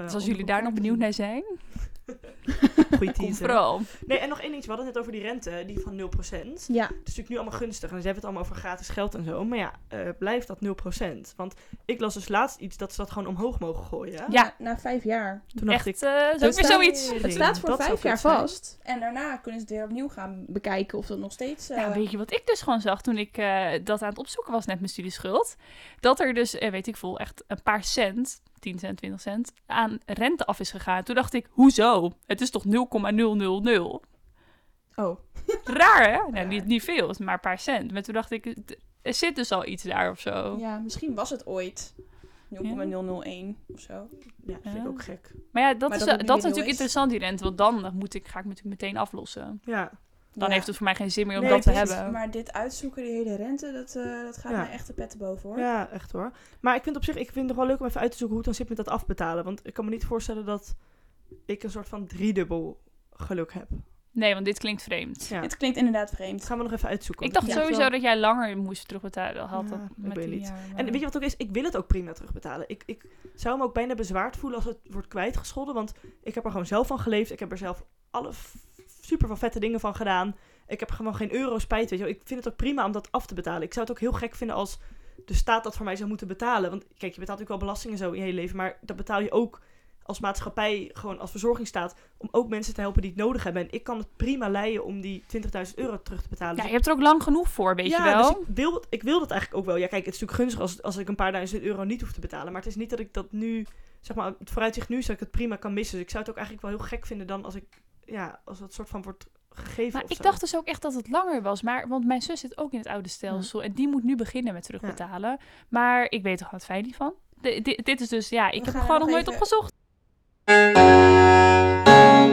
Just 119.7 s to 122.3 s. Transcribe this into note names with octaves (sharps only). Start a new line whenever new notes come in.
G#3
F#2 F#3
C#3 G#3 A#3 C#4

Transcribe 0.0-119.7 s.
Dus als onder jullie daar nog benieuwd naar zijn. Goeie teaser. vooral. Nee, en nog één dingetje. We hadden het net over die rente, die van 0%. Het Ja. is natuurlijk nu allemaal gunstig. En ze hebben het allemaal over gratis geld en zo. Maar ja, eh, blijft dat 0%? Want ik las dus laatst iets dat ze dat gewoon omhoog mogen gooien. Ja. Na vijf jaar. Toen dacht Echt, ik, eh, is ook Dat weer zoiets. Het staat voor dat vijf jaar vast. En daarna kunnen ze het weer opnieuw gaan bekijken of dat nog steeds... eh, Nou, weet je wat ik dus gewoon zag toen ik eh, dat aan het opzoeken was net mijn studieschuld? Dat er dus, eh, weet ik veel, echt een paar cent, 10 cent, 20 cent, aan rente af is gegaan. Toen dacht ik, hoezo? Het is toch 0,000? Oh. Raar hè? Nou, niet, niet veel, het is maar een paar cent. Maar toen dacht ik, het- er zit dus al iets daar of zo. Ja, misschien was het ooit 0,001 of zo. Ja, vind ik Ja. ook gek. Maar ja, dat Maar is, dat dat, is natuurlijk interessant, die rente. Want dan moet ik, ga ik natuurlijk meteen aflossen. Ja, Dan Ja. heeft het voor mij geen zin meer om Nee, dat te hebben. Maar dit uitzoeken, die hele rente, dat, eh, dat gaat Ja. mij echt de petten boven hoor. ja, echt hoor. Maar ik vind op zich, ik vind het nog wel leuk om even uit te zoeken hoe het dan zit met dat afbetalen. Want ik kan me niet voorstellen dat ik een soort van driedubbel geluk heb. Nee, want dit klinkt vreemd. Ja, Het klinkt inderdaad dat vreemd. gaan we nog even uitzoeken. Ik dacht Ja. sowieso dat jij langer moest terugbetalen. Had Ja, dat ik met weet die niet. jaar, maar- En weet je wat ook is? Ik wil het ook prima terugbetalen. Ik, ik zou me ook bijna bezwaard voelen als het wordt kwijtgescholden. Want ik heb er gewoon zelf van geleefd. Ik heb er zelf alle super veel vette dingen van gedaan. Ik heb gewoon geen euro spijt. Weet je wel. Ik vind het ook prima om dat af te betalen. Ik zou het ook heel gek vinden als de staat dat voor mij zou moeten betalen. Want kijk, je betaalt natuurlijk wel belastingen zo in je hele leven. Maar dat betaal je ook als maatschappij, gewoon als verzorgingsstaat. Om ook mensen te helpen die het nodig hebben. En ik kan het prima leiden om die 20.000 euro terug te betalen. Ja, je hebt er ook lang genoeg voor, weet je wel. dus ik wil, ik wil dat eigenlijk ook wel. Ja, kijk, het is natuurlijk gunstig als, als ik een paar duizend euro niet hoef te betalen. Maar het is niet dat ik dat nu, zeg maar, het vooruitzicht nu is dat ik het prima kan missen. Dus ik zou het ook eigenlijk wel heel gek vinden dan als ik, ja, als dat soort van wordt gegeven Maar ik zo. dacht dus ook echt dat het langer was. Maar, want mijn zus zit ook in het oude stelsel. En die moet nu beginnen met terugbetalen. Maar ik weet er gewoon het fijn niet van. De- di- dit is dus, ja, ik We heb er gewoon nog nooit opgezocht.